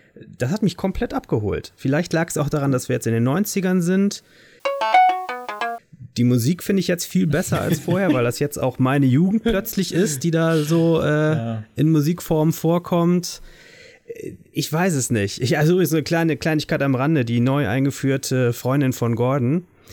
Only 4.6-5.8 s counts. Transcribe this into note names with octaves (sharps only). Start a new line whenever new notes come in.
C#5
A3
F#5
F#4
B3
G#3
A#3